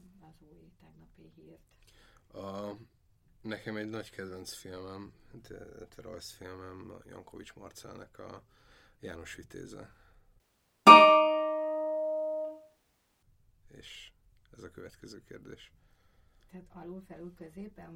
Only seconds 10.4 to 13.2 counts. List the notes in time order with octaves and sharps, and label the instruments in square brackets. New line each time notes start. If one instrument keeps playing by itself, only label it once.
[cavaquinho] D#4 D6